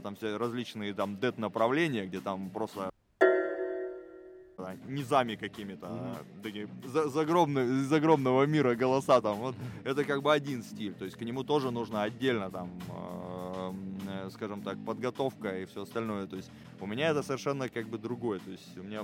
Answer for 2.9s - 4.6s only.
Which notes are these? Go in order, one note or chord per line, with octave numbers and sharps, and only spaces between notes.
E4 F#4 B4 C#5 D#5 E5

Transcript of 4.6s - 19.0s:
а, низами какими-то, а, такие за- загробны- из огромного мира голоса там, вот это как бы один стиль, то есть к нему тоже нужно отдельно там, э, э, скажем так, подготовка и все остальное, то есть у меня это совершенно как бы другой, то есть у меня